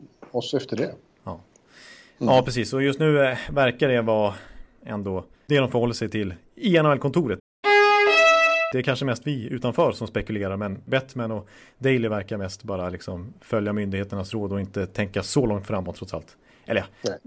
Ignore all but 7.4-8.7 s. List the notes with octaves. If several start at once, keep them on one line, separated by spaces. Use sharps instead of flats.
G#4
E5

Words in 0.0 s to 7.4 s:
oss efter det. Ja, mm. ja precis. Och just nu eh, verkar det vara ändå det de förhåller sig till i NHL-kontoret.